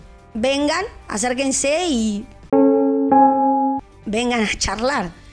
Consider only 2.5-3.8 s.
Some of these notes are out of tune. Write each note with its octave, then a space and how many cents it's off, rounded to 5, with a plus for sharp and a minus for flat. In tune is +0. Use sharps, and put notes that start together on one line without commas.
C#4 -25 A4 +0
C4 +35 G#5 +0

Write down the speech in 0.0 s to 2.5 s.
vengan, acérquense y